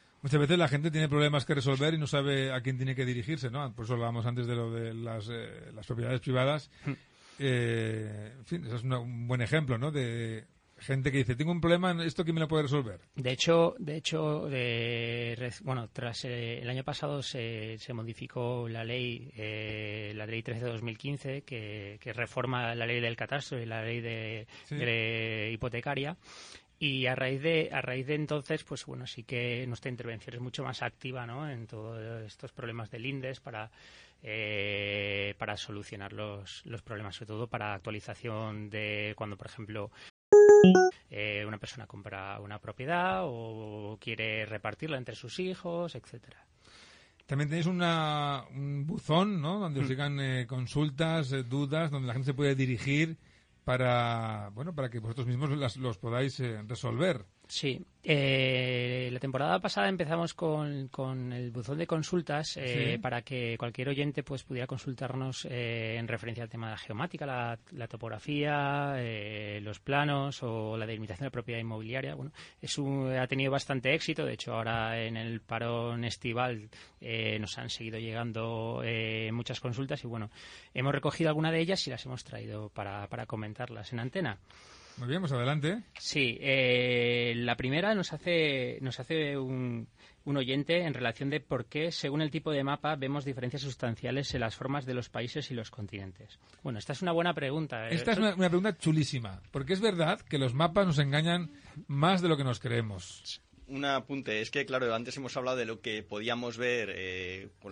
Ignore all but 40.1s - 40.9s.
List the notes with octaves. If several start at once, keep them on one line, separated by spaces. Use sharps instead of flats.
G#4
G#4
F#3
F#4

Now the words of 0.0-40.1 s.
Muchas veces la gente tiene problemas que resolver y no sabe a quién tiene que dirigirse, ¿no? Por eso hablábamos antes de lo de las, eh, las propiedades privadas. Eh, en fin, ese es una- un buen ejemplo, ¿no? De gente que dice, tengo un problema, ¿esto quién me lo puede resolver? De hecho, de hecho, eh, bueno, tras eh, el año pasado se, se modificó la ley, eh, la ley 13 de 2015, que, que reforma la ley del catastro y la ley de, Sí. de hipotecaria. Y a raíz de a raíz de entonces, pues bueno, sí que nuestra intervención es mucho más activa, ¿no? En todos estos problemas del INDES para eh, para solucionar los, los problemas, sobre todo para actualización de cuando, por ejemplo,